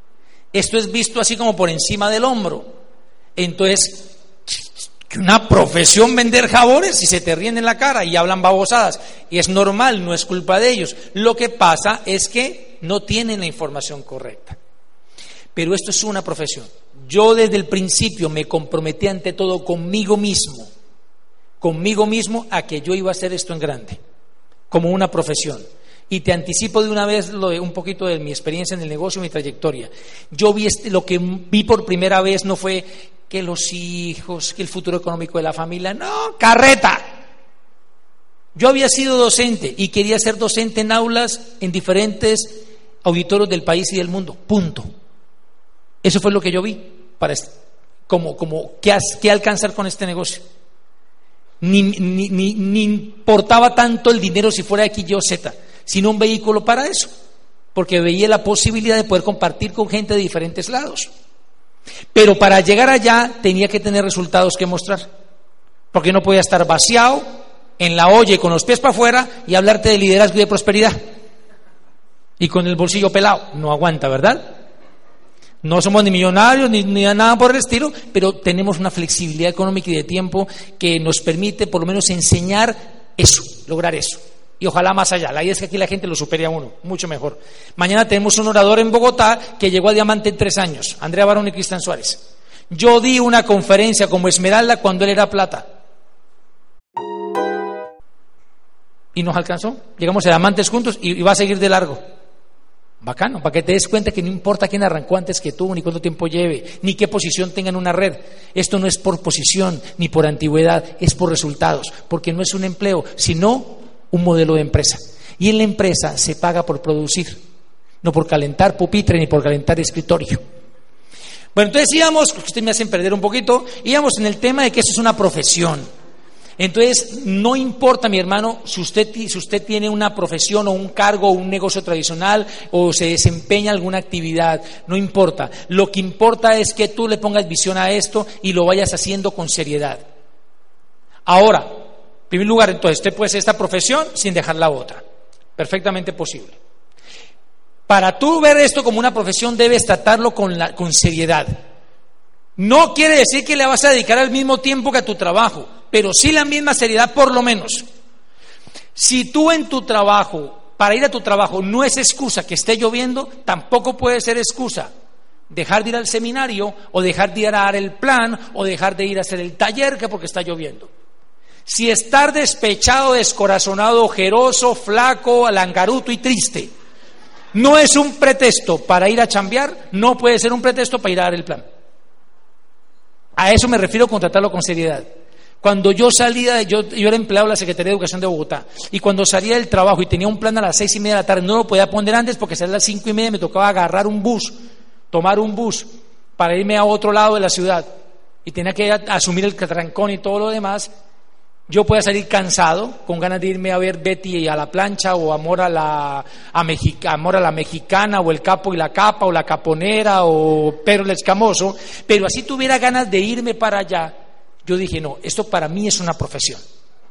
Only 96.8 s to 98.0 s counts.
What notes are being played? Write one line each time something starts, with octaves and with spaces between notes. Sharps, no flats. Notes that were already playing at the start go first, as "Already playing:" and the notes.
G3 F4 G#4 A#5
D#4 B4 G5 B5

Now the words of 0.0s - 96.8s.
Esto es visto así como por encima del hombro. Entonces, que una profesión vender jabones y se te ríen en la cara y hablan babosadas. Y es normal, no es culpa de ellos. Lo que pasa es que no tienen la información correcta. Pero esto es una profesión. Yo desde el principio me comprometí ante todo conmigo mismo, conmigo mismo a que yo iba a hacer esto en grande, como una profesión. Y te anticipo de una vez un poquito de mi experiencia en el negocio, mi trayectoria. Yo vi este, lo que vi por primera vez no fue que los hijos, que el futuro económico de la familia, no, carreta. Yo había sido docente y quería ser docente en aulas en diferentes auditorios del país y del mundo. Punto. Eso fue lo que yo vi para como, como qué, qué alcanzar con este negocio. Ni, ni, ni, ni importaba tanto el dinero si fuera X, Y o Z sino un vehículo para eso, porque veía la posibilidad de poder compartir con gente de diferentes lados. Pero para llegar allá tenía que tener resultados que mostrar, porque no podía estar vaciado en la olla y con los pies para afuera y hablarte de liderazgo y de prosperidad. Y con el bolsillo pelado, no aguanta, ¿verdad? No somos ni millonarios ni, ni, nada por el estilo, pero tenemos una flexibilidad económica y de tiempo que nos permite por lo menos enseñar eso, lograr eso y ojalá más allá. La idea es que aquí la gente lo supere a uno, mucho mejor. Mañana tenemos un orador en Bogotá que llegó a diamante en tres años, Andrea Barón y Cristian Suárez. Yo di una conferencia como Esmeralda cuando él era plata.